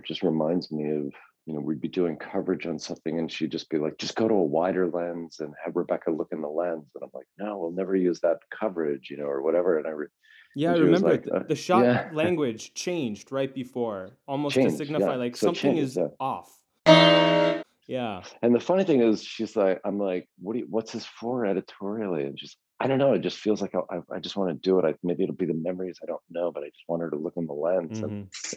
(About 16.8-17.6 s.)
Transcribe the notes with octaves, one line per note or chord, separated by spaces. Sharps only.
E2 D#4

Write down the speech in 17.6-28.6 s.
Yeah. and the funny thing is she's like i'm like what do you, what's this for editorially and she's, i don't know it just feels like i, I, I just want to do it I, maybe it'll be the memories i don't know but i just want her to look in the lens and Mhm.